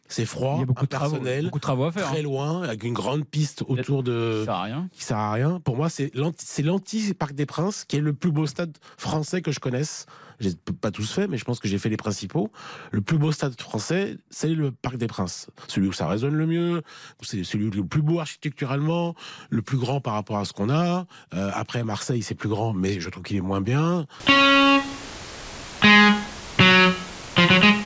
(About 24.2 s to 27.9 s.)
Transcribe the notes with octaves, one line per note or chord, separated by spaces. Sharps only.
C#4
G#3
F#3
F3
F#3
G#3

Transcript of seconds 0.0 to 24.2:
C'est froid. Il y a beaucoup de travaux, beaucoup de travaux à faire. très hein. loin, avec une grande piste autour de Ça sert à rien. qui sert à rien. Pour moi, c'est l'anti, c'est l'anti Parc des Princes qui est le plus beau stade français que je connaisse. J'ai pas tous fait, mais je pense que j'ai fait les principaux. Le plus beau stade français, c'est le Parc des Princes. Celui où ça résonne le mieux, c'est celui le plus beau architecturalement, le plus grand par rapport à ce qu'on a. Euh, après Marseille, c'est plus grand, mais je trouve qu'il est moins bien.